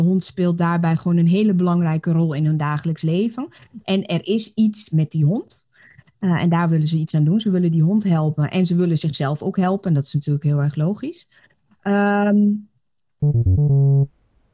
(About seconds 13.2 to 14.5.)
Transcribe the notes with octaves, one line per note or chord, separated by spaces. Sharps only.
D3
A#2
F#2
D3
C#3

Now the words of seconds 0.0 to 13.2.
hond speelt daarbij gewoon een hele belangrijke rol in hun dagelijks leven. En er is iets met die hond. Uh, en daar willen ze iets aan doen. Ze willen die hond helpen en ze willen zichzelf ook helpen. En dat is natuurlijk heel erg logisch. Um,